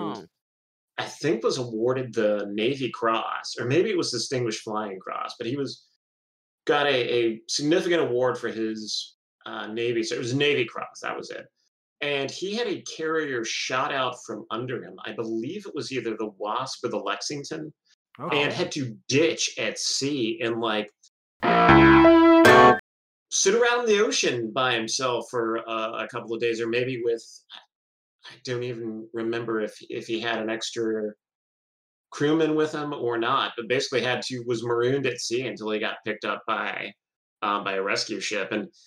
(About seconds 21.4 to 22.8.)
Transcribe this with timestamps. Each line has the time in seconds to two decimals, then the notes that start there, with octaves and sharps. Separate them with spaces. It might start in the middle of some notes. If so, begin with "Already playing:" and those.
21.44 A#2 F3
21.68 C#2 E4
22.05 E5
22.45 C#2 B2 A3 F#4 G6 A6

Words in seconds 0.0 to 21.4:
Oh. I think was awarded the Navy Cross, or maybe it was Distinguished Flying Cross, but he was got a, a significant award for his uh, Navy. So it was Navy Cross, that was it. And he had a carrier shot out from under him. I believe it was either the Wasp or the Lexington okay. and had to ditch at sea and like